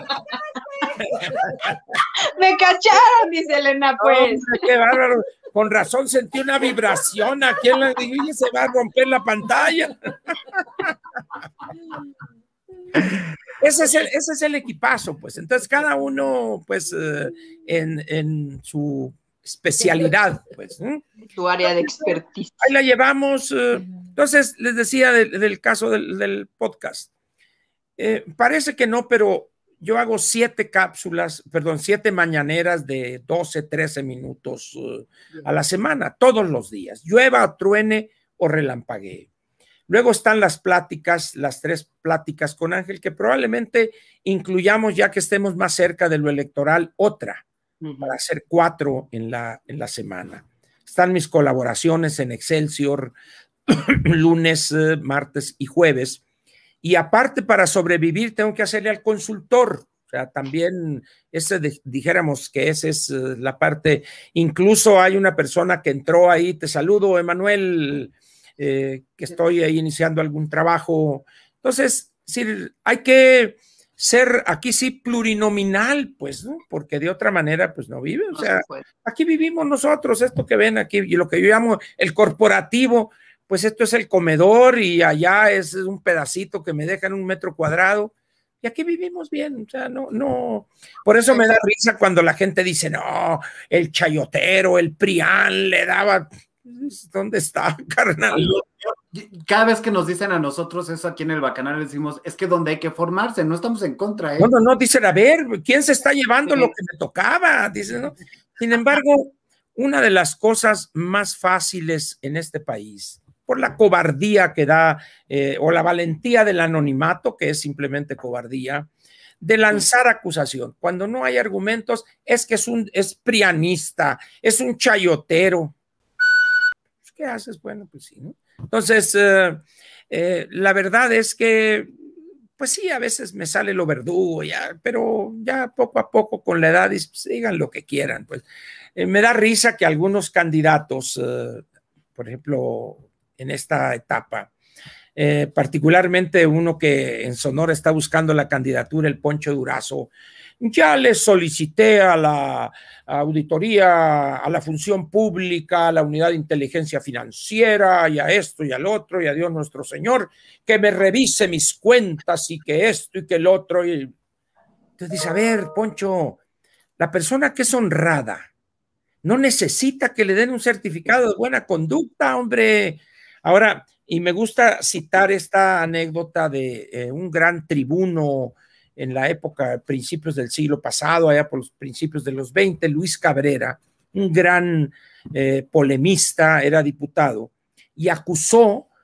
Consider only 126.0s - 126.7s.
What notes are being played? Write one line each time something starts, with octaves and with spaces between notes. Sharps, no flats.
F#6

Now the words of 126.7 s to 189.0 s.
Pues, ¿Qué haces? Bueno, pues sí, ¿no? Entonces, eh, eh, la verdad es que, pues sí, a veces me sale lo verdugo, ya, pero ya poco a poco con la edad, pues, digan lo que quieran. Pues eh, me da risa que algunos candidatos, por ejemplo, en esta etapa, particularmente uno que en Sonora está buscando la candidatura, el Poncho Durazo, ya le solicité a la auditoría, a la función pública, a la unidad de inteligencia financiera y a esto y al otro y a Dios nuestro Señor, que me revise mis cuentas y que esto y que el otro. Y... Entonces dice, a ver, Poncho, la persona que es honrada no necesita que le den un certificado de buena conducta, hombre. Ahora, y me gusta citar esta anécdota de eh, un gran tribuno en la época, principios del siglo pasado, allá por los principios de los 20, Luis Cabrera, un gran eh, polemista, era diputado, y acusó